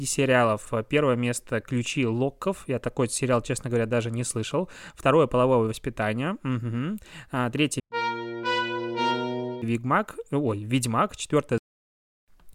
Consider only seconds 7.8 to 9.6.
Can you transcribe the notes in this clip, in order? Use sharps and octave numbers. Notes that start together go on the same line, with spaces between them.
A#2 A#4
A#2 B4
B2 A#4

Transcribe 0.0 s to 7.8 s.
сериалов первое место «Ключи Локков». Я такой сериал, честно говоря, даже не слышал. Второе «Половое воспитание». Угу. А, третье